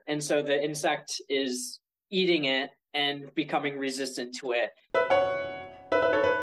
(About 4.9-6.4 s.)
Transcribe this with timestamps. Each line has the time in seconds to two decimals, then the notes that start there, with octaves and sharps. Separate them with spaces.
4.94 B4 E5
5.10 C#5 F#5
5.92 B4 E5
6.02 B4 E5
6.13 A4 C#5
6.24 B4